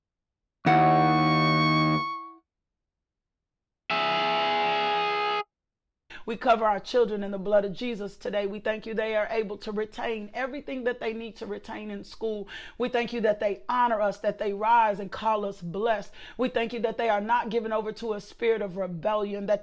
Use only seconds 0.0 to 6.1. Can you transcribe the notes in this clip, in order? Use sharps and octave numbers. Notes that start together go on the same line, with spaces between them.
D#2 E4 F#5 C#6
G#4 E5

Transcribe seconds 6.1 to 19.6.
We cover our children in the blood of Jesus today. We thank you they are able to retain everything that they need to retain in school. We thank you that they honor us, that they rise and call us blessed. We thank you that they are not given over to a spirit of rebellion, that